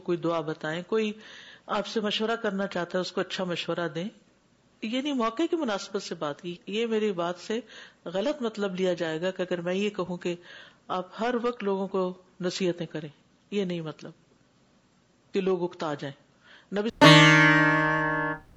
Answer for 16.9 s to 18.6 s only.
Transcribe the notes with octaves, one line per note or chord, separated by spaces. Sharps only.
D#3 D4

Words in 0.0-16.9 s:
کوئی دعا بتائیں کوئی آپ سے مشورہ کرنا چاہتا ہے اس کو اچھا مشورہ دیں یہ یعنی نہیں موقع کی مناسبت سے بات کی یہ میری بات سے غلط مطلب لیا جائے گا کہ اگر میں یہ کہوں کہ آپ ہر وقت لوگوں کو نصیحتیں کریں یہ نہیں مطلب کہ لوگ اکتا جائیں نبی